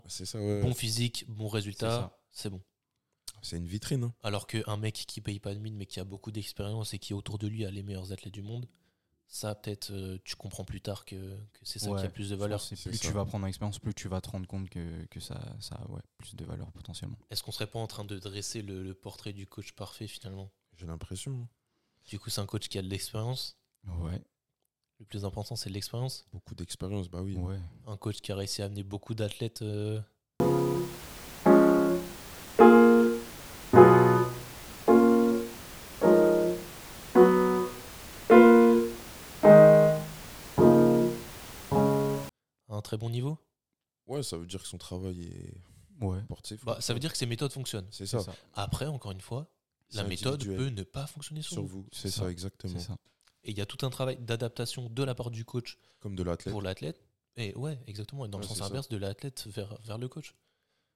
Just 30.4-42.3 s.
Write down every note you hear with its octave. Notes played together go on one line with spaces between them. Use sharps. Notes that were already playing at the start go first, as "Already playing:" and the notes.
Already playing: C#3 F3 B3
F3 G#3 C#4
A#3 F4 G#4
B2 F#3 B3 F4 G#4
A#3 C#4 F4
F3 G#3 D#4 A#4 C#5
F#3 B3 F#4
A#3 F4 B4
D#3 G#3 D#4
C#3 F3 A#3 D#4
C#3 G#3 C#4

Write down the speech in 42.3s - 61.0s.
à un très bon niveau. Ouais, ça veut dire que son travail est Ouais. sportif. Bah, ça veut dire que ses méthodes fonctionnent. C'est ça. ça. Après, encore une fois, la méthode individuel. peut ne pas fonctionner sur, Sur vous. vous. C'est ça, ça. exactement. Ça. Et il y a tout un travail d'adaptation de la part du coach Comme de l'athlète. pour l'athlète. Et ouais, exactement. Et dans le sens inverse de l'athlète vers, vers le coach.